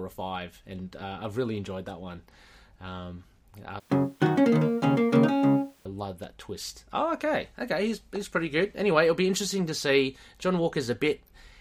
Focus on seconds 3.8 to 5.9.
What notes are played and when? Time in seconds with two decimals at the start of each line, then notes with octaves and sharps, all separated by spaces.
3.91 F#2 C#3
4.22 F#2 D#3 F#4
4.37 C#4
4.46 A#3
4.52 D#2 D#3
4.61 A#3
4.82 D#2 C#3 C#4
4.97 A#3
5.12 D#2 C#3 A#3
5.23 D#4
5.28 C#4
5.43 C#2 C#3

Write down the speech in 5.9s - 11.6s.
love that twist. Oh, okay, okay, he's he's pretty good. Anyway, it'll be interesting to see. John Walker's a bit